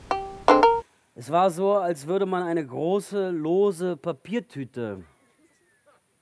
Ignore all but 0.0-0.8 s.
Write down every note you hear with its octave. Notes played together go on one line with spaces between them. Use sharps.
G4
D3 G#3 C4
A#4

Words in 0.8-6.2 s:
Es war so, als würde man eine große, lose Papiertüte